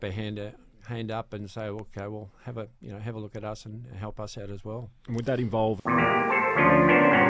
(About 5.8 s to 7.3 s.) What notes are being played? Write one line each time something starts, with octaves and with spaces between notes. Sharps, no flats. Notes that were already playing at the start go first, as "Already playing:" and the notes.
E2 A#2 E3
G#3 A#3 G4
A4 C5 A5
D2 F3 C#4 D4 F4
B3 C#4 D4 A#4 C5
G2 A#2 C#4 F#5 A#5